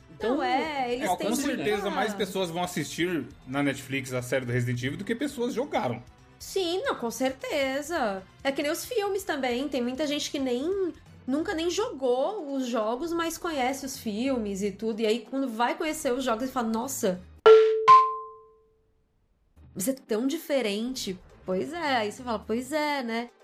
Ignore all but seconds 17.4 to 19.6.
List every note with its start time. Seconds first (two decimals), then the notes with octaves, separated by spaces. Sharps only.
17.46 A4
17.88 C6